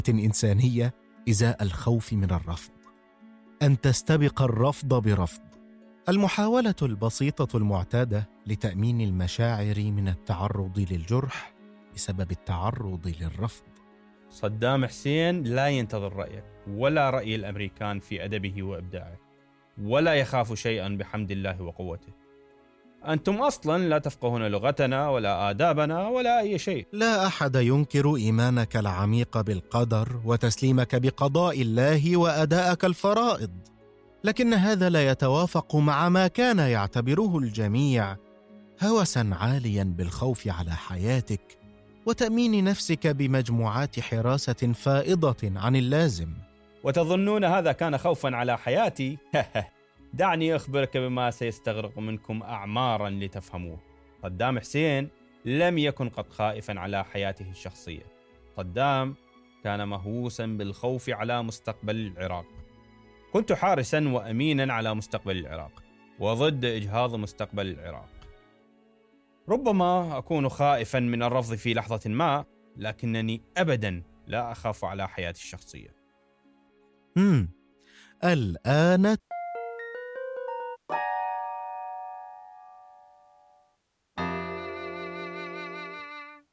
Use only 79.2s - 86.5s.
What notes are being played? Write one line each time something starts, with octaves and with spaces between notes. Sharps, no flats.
F5
A#4
A#6
B4
C5
B4
A#5
B4
D5 F#5 G#5 A#5
F2 F3 D4 G4 A#4 E5